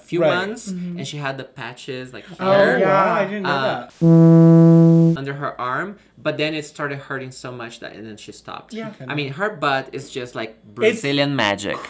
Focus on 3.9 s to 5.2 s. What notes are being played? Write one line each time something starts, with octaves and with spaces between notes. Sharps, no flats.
E3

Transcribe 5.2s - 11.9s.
under her arm, but then it started hurting so much that and then she stopped. Yeah. I mean her butt is just like Brazilian magic.